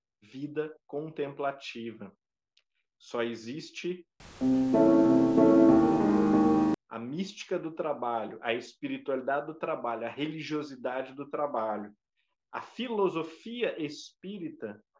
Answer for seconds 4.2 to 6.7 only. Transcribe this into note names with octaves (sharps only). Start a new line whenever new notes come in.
C3
E3 A3 C#4 E4
C3
E3 A3 C#4 E4
D#2
D#3 G#3
D#2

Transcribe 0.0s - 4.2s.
vida contemplativa. Só existe